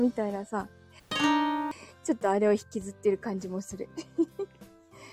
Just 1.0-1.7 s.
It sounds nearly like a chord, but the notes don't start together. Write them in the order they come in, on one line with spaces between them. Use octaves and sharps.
D#5 C#5 D4 D#4